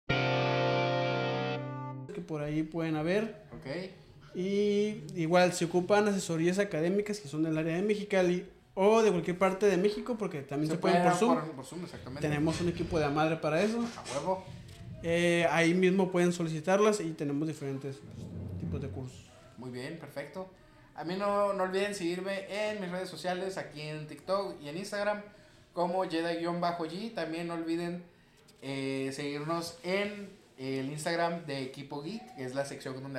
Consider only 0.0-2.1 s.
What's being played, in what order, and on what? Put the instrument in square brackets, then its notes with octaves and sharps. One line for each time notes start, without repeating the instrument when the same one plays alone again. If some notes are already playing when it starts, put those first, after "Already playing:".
[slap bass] C3 [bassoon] F3 [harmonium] D4 [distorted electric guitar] A#4 F#5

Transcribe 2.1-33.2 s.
que por ahí pueden haber. Ok. Y igual se ocupan asesorías académicas que son del área de Mexicali o de cualquier parte de México porque también se, pueden por Zoom. Por, por Zoom, exactamente. Tenemos un equipo de madre para eso. A huevo. Eh, ahí mismo pueden solicitarlas y tenemos diferentes pues, tipos de cursos. Muy bien, perfecto. A mí no, no olviden seguirme en mis redes sociales, aquí en TikTok y en Instagram, como Jedi-G. También no olviden eh, seguirnos en el Instagram de Equipo Geek, que es la sección donde